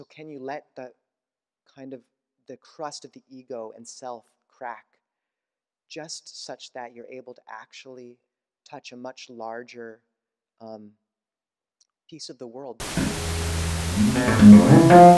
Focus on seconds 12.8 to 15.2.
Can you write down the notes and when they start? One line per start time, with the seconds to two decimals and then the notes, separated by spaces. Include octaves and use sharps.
12.97 E2
14.02 C3
14.15 B2
14.27 A2
14.39 G#2
14.52 F2
14.71 E3
14.90 F3